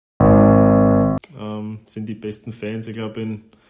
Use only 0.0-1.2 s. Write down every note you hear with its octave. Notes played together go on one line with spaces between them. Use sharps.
G#1